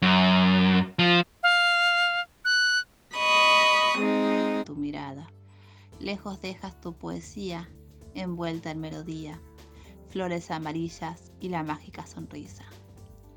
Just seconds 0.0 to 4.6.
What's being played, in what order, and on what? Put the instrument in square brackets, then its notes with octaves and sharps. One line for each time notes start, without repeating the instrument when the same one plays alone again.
[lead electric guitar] F#2
F3
[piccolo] F5
F#6
[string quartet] D#5 B5 C#6 D#6
G#3 C4 D#4